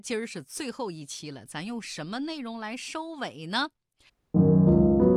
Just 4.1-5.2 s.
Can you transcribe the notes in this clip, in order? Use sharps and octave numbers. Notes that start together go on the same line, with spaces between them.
F#2 D#3
C#2
F#3 B3